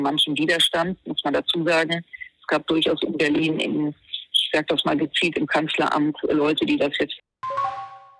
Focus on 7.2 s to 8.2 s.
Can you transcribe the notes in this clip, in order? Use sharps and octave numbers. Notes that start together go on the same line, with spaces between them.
C6
C#5
C#6
G5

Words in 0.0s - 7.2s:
manchen Widerstand, muss man dazu sagen, es gab durchaus in Berlin, in, ich sage das mal gezielt im Kanzleramt, Leute, die das jetzt